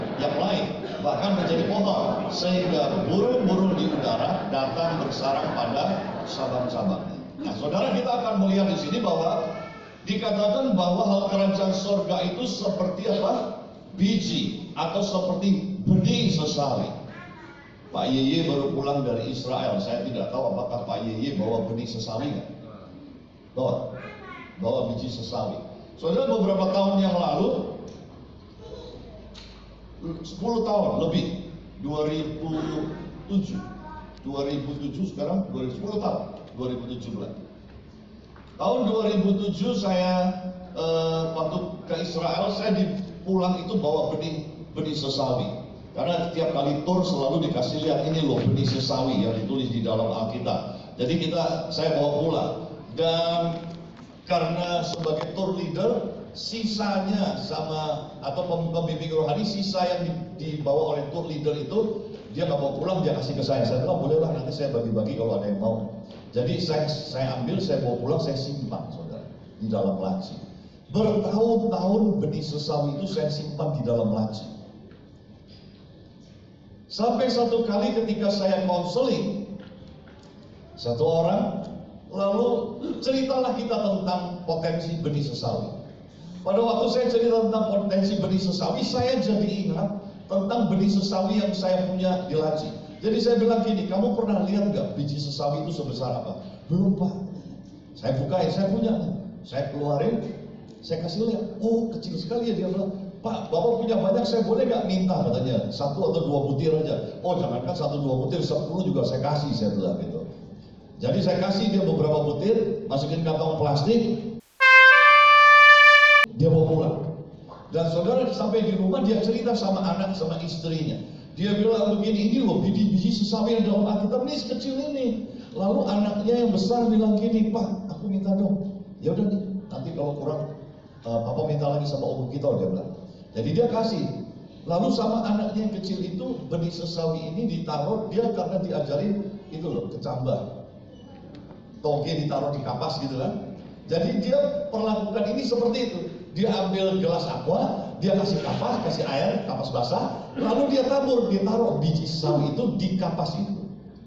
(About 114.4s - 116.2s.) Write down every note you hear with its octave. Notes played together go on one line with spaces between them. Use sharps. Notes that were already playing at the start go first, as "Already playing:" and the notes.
C5
D5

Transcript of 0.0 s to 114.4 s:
yang lain, bahkan menjadi pohon, sehingga burung-burung di udara datang bersarang pada cabang-cabangnya. Nah, saudara kita akan melihat di sini bahwa dikatakan bahwa hal kerajaan sorga itu seperti apa? Biji atau seperti benih sesawi. Pak Yeye baru pulang dari Israel. Saya tidak tahu apakah Pak Yeye bawa benih sesawi nggak? Bawa, bawa biji sesawi. Saudara beberapa tahun yang lalu, 10 tahun lebih, 2007, 2007 sekarang 2010 tahun, 2017. Tahun 2007 saya eh, waktu ke Israel, saya di pulang itu bawa benih benih sesawi. Karena tiap kali tur selalu dikasih lihat ini loh benih sesawi yang ditulis di dalam Alkitab. Jadi kita saya bawa pulang dan karena sebagai tour leader sisanya sama atau pembimbing rohani sisa yang dibawa oleh tour leader itu dia nggak mau pulang dia kasih ke saya. Saya bilang boleh lah nanti saya bagi-bagi kalau ada yang mau. Jadi saya saya ambil saya bawa pulang saya simpan saudara di dalam laci. Bertahun-tahun benih sesawi itu saya simpan di dalam laci. Sampai satu kali ketika saya konseling satu orang lalu ceritalah kita tentang potensi benih sesawi pada waktu saya cerita tentang potensi benih sesawi saya jadi ingat tentang benih sesawi yang saya punya di laci. Jadi saya bilang gini, kamu pernah lihat nggak biji sesawi itu sebesar apa? Belum pak. Saya buka ya, saya punya. Saya keluarin, saya kasih lihat. Oh kecil sekali ya dia bilang. Pak, bapak punya banyak, saya boleh nggak minta katanya satu atau dua butir aja. Oh jangankan satu dua butir, sepuluh juga saya kasih saya bilang gitu. Jadi saya kasih dia beberapa butir, masukin kantong plastik,